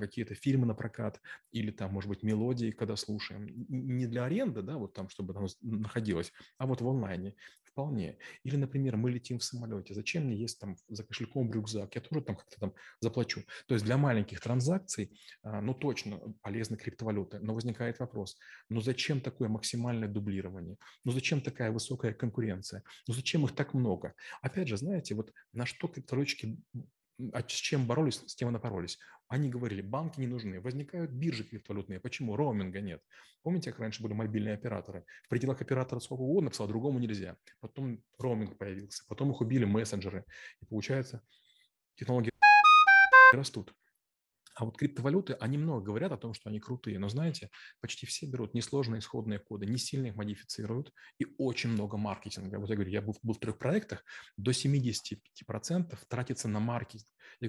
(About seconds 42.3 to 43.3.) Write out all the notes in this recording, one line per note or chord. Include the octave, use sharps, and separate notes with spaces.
G#5
D#6
G5
C5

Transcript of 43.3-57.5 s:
растут. А вот криптовалюты, они много говорят о том, что они крутые, но знаете, почти все берут несложные исходные коды, не сильно их модифицируют и очень много маркетинга. Вот я говорю, я был, был в трех проектах, до 75% тратится на маркетинг. Я